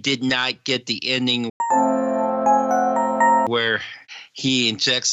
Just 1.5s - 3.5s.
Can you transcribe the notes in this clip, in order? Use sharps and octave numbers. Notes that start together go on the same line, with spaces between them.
A#5
A2 F3 A3 C4 A5
G#5
F#5
A#5
A#5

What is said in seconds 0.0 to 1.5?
did not get the ending